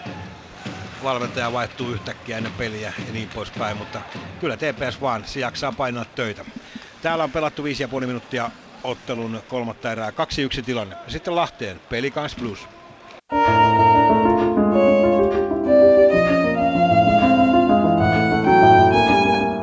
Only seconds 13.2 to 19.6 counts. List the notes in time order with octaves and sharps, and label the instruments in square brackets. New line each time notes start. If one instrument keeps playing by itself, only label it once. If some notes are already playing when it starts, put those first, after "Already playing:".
[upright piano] D4 [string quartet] A#4
[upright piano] A2
A2
[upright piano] A2 [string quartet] A#4
[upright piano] D4
A3
F4
F4
G#3
[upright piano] F4 [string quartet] C#5
[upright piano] G#3
F4
G4
G4
E4
[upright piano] C4 [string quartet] D5
[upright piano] G4
G4
[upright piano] F3 [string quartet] D#5
[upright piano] C#4
A#3
[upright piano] C#4 [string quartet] F5
[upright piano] F3
A2
G#3
C4
C4
F4
G#3
E3
[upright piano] A2 [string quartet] F#5
[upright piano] A3
A3
[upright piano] F#3 [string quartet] G5
[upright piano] A2
A2
[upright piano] A#3 [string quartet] G#5
[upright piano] G3
A#3
A#3